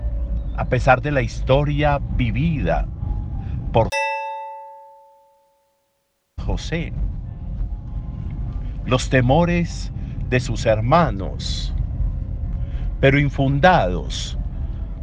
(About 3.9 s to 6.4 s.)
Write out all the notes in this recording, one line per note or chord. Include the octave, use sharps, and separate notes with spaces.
C#5 A5 G#6 B6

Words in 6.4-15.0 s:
José, los temores de sus hermanos, pero infundados